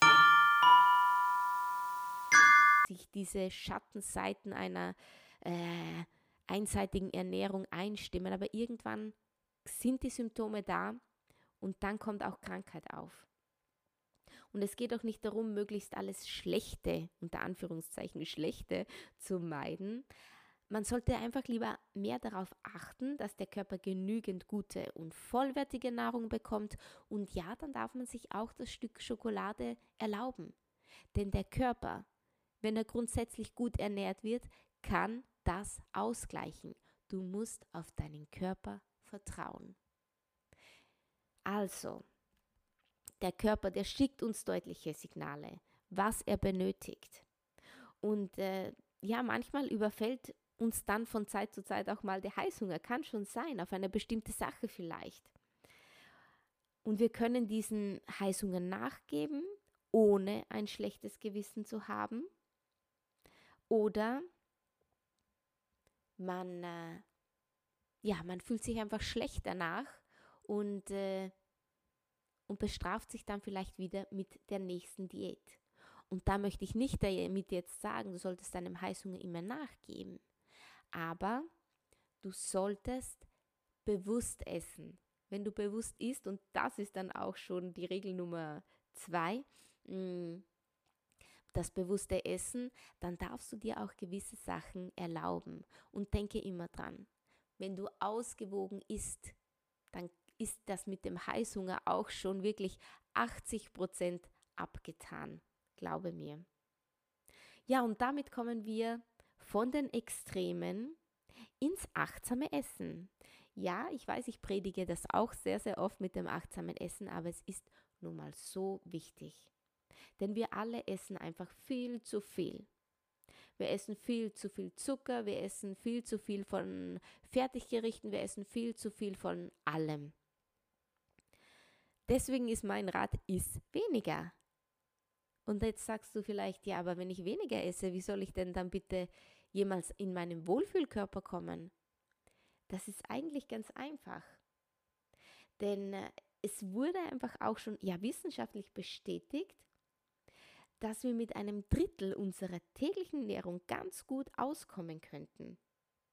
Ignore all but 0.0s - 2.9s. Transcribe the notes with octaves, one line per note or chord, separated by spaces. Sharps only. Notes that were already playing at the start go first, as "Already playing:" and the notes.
A#5 D6 F6 A6 D7 G7
B5
D6 F#6 G#6 A6 C7